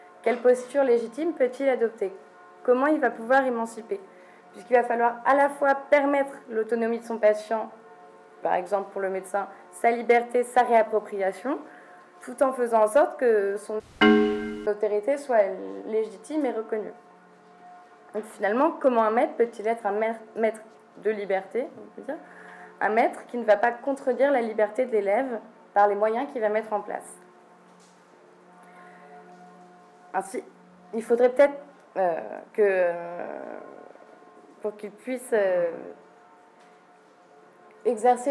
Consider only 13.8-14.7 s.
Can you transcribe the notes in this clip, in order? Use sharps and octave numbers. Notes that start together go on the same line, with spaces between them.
A3 D#4 G#4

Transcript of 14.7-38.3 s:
autorité soit légitime et reconnue. Donc finalement, comment un maître peut-il être un maître de liberté, on peut dire, un maître qui ne va pas contredire la liberté de l'élève par les moyens qu'il va mettre en place? Ainsi, il faudrait peut-être euh, que, pour qu'il puisse euh, exercer